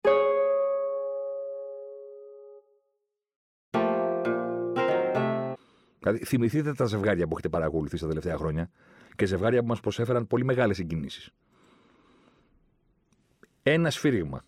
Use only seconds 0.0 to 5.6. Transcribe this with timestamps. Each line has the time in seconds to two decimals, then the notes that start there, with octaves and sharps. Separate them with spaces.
0.04 G#4 C#5
3.74 F3 A3 A#3 G4
4.25 A#2
4.76 C4 A#4 C5
4.88 D#3 F#3
5.15 C3 A3 E5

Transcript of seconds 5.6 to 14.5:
Δηλαδή, θυμηθείτε τα ζευγάρια που έχετε παρακολουθήσει τα τελευταία χρόνια και ζευγάρια που μας προσέφεραν πολύ μεγάλες συγκινήσεις. Ένα σφύριγμα